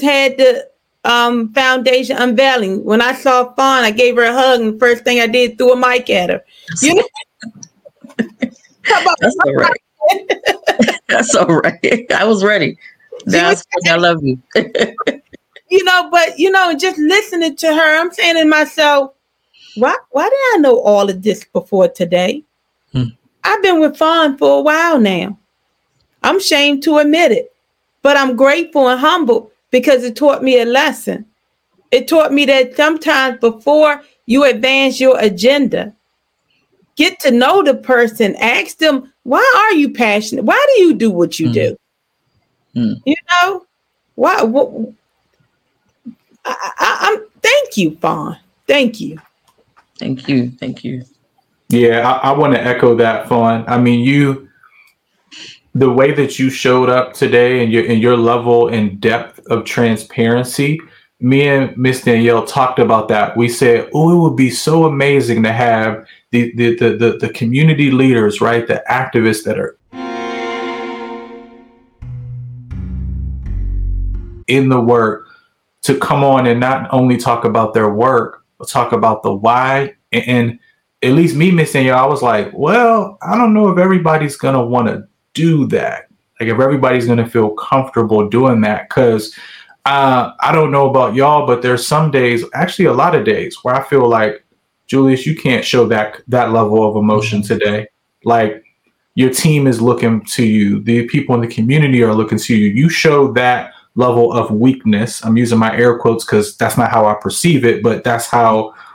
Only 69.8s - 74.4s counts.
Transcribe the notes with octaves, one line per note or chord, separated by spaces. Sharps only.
A#3 C4 F4 F#4 A#4
B2
C2 F#2
F#1 G3
F4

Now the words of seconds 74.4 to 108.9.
in the work to come on and not only talk about their work, but talk about the why. And, and at least me, missing y'all, I was like, well, I don't know if everybody's gonna want to do that. Like if everybody's gonna feel comfortable doing that, because uh, I don't know about y'all, but there's some days, actually a lot of days, where I feel like Julius, you can't show that that level of emotion mm-hmm. today. Like your team is looking to you the people in the community are looking to you you show that level of weakness i'm using my air quotes because that's not how i perceive it but that's how